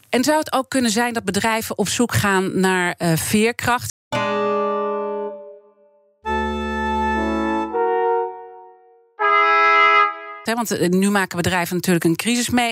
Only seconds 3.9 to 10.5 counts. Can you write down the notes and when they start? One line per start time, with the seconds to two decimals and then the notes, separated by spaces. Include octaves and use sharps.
4.12 G#3 D4
6.25 D2 A4 A5
7.15 A3 C#4 E4
7.72 F#4 A#4
9.20 E4 G#4